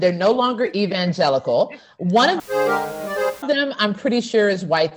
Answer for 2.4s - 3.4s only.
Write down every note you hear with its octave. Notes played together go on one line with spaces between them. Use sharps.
D3 G#4 C5
G#3 G4 A#4
D#3
G3
D5
G3 G#4 C5